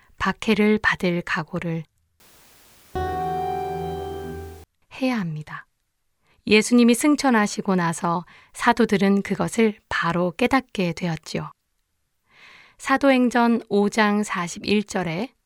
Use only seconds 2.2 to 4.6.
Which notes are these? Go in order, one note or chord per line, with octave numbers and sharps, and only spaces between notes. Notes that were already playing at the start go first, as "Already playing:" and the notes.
E2 D3 F#4 G4 G5